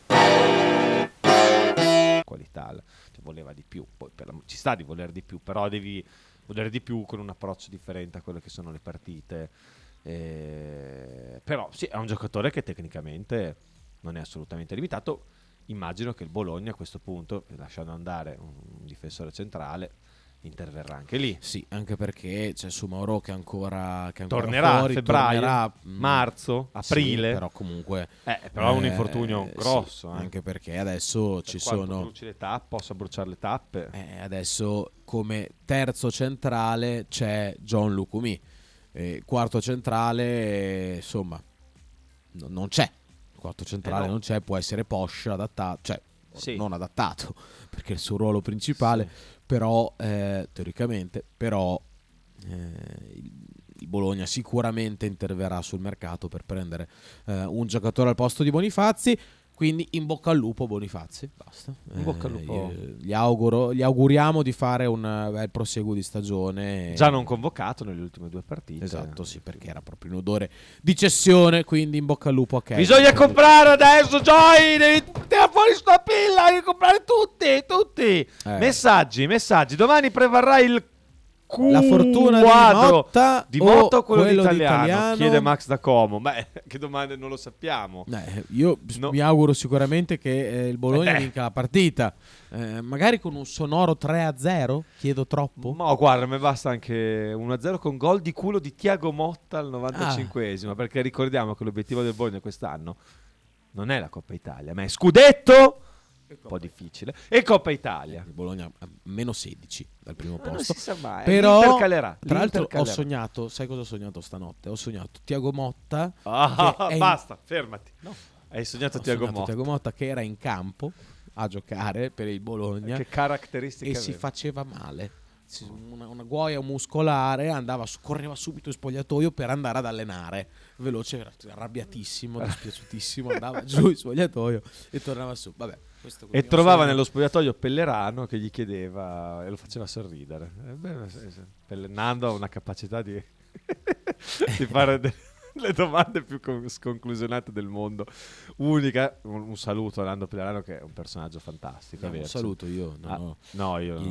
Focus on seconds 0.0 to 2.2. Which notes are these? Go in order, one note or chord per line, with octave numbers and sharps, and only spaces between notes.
G2 A#2 E3
G#2 G3 F4
E3 E4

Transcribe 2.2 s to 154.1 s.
qualità, cioè, voleva di più. Poi la- ci sta di voler di più, però devi volere di più con un approccio differente a quelle che sono le partite. Eh, però sì, è un giocatore che tecnicamente non è assolutamente limitato. Immagino che il Bologna a questo punto, lasciando andare un difensore centrale, interverrà anche lì. Sì, anche perché c'è su Mauro che ancora, che ancora Tornerà fuori, a febbraio, tornerà, mm, marzo, sì, aprile. però comunque Eh, però è un Eh, infortunio sì, grosso. eh. anche perché adesso Per ci sono bruci le tappe, possa bruciare le tappe. eh, adesso come terzo centrale c'è John Lucumi Eh, quarto centrale insomma no- non c'è quarto centrale Eh no. non c'è può essere Posh adattato cioè Sì. non adattato perché è il suo ruolo principale però eh, teoricamente però eh, il, il Bologna sicuramente interverrà sul mercato per prendere eh, un giocatore al posto di Bonifazzi quindi in bocca al lupo Bonifazzi basta In bocca al lupo. io- gli, auguro, gli auguriamo di fare un eh, bel proseguo di stagione Già non convocato nelle ultime due partite. esatto sì perché era proprio in odore di cessione quindi in bocca al lupo a Kevin. Bisogna comprare adesso, Joy! Devi tirare fuori sta pilla, devi comprare tutti, tutti! Eh. Messaggi, messaggi. Domani prevarrà il La fortuna di Motta di Motta o quello, quello d'italiano? d'italiano? Chiede Max da Como. Beh, che domande non lo sappiamo. Eh, io No. mi auguro sicuramente che eh, il Bologna Eh. vinca la partita. Eh, magari con un sonoro 3-0? Chiedo troppo? Ma guarda, mi basta anche 1-0 con gol di culo di Tiago Motta al 95esimo. Perché ricordiamo che l'obiettivo del Bologna quest'anno non è la Coppa Italia, ma è scudetto. Un po' difficile. E Coppa Italia. Il Bologna meno 16 dal primo Ma non posto. si sa mai. Però, l'Inter calerà, tra l'altro, ho sognato, sai cosa ho sognato stanotte? Ho sognato Tiago Motta. Ah, è in- basta, fermati. No. Hai sognato Ho Tiago sognato Motta. Thiago Motta che era in campo a giocare per il Bologna Che caratteristiche e si aveva? faceva male. Una, una guaia muscolare, andava, correva subito in spogliatoio per andare ad allenare. Veloce, arrabbiatissimo, dispiaciutissimo, andava giù in spogliatoio e tornava su. Vabbè, E trovava nello spogliatoio Pellerano che gli chiedeva e lo faceva sorridere. Eh, beh, Nando ha una capacità di, di fare de- le domande più con- sconclusionate del mondo. Unica, un, un saluto a Nando Pellerano che è un personaggio fantastico. No, un saluto io, non Ah, no, io no.